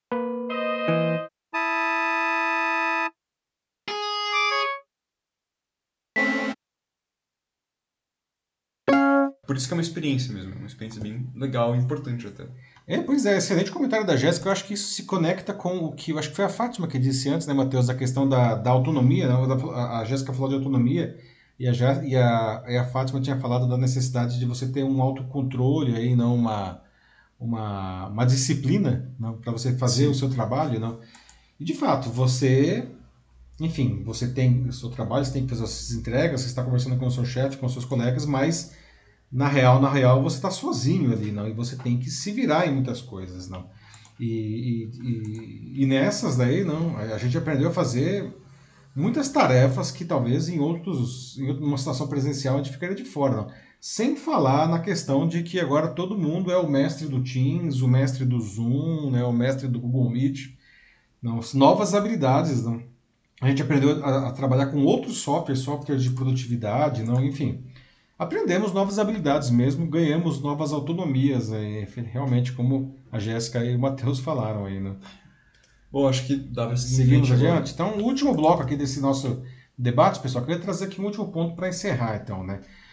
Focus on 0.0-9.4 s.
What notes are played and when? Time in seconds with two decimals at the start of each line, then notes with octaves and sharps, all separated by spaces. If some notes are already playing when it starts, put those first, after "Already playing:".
0.12 A#3 B4
0.50 C5 D#5
0.88 E3
1.54 E4 A5 D#6
3.88 G#4
4.33 D6
4.51 C#5
6.16 A3 C4 C#4 B6
8.89 C#4 C#5 F5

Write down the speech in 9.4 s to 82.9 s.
Por isso que é uma experiência mesmo. É uma experiência bem legal e importante até. É, pois é, excelente comentário da Jéssica. Eu acho que isso se conecta com o que. Eu acho que foi a Fátima que disse antes, né, Matheus? A questão da, da autonomia. Né? A Jéssica falou de autonomia. E a, e, a, e a Fátima tinha falado da necessidade de você ter um autocontrole aí, não uma, uma, uma disciplina para você fazer Sim. o seu trabalho. Não? E de fato, você enfim, você tem o seu trabalho, você tem que fazer as suas entregas, você está conversando com o seu chefe, com os seus colegas, mas na real, na real, você está sozinho ali, não? E você tem que se virar em muitas coisas, não? E, e, e, nessas daí, não, a gente aprendeu a fazer muitas tarefas que talvez em outros, em uma situação presencial a gente ficaria de fora, não? Sem falar na questão de que agora todo mundo é o mestre do Teams, o mestre do Zoom, né, o mestre do Google Meet, não, novas habilidades, não? a gente aprendeu a, a, trabalhar com outros softwares, softwares de produtividade, não, enfim. Aprendemos novas habilidades mesmo, ganhamos novas autonomias, aí, realmente, como a Jéssica e o Matheus falaram aí, né? Bom, acho que dá para seguir Seguimos adiante. Então, o último bloco aqui desse nosso debate, pessoal, queria trazer aqui um último ponto para encerrar, então, né?